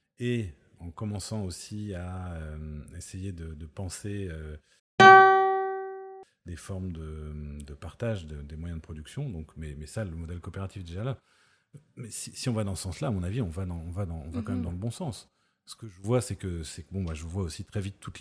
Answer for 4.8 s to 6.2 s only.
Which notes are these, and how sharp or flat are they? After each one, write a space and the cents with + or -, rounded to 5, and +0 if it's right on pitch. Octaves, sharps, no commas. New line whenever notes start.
G4 -35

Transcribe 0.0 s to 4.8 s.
et en commençant aussi à euh, essayer de, de penser euh,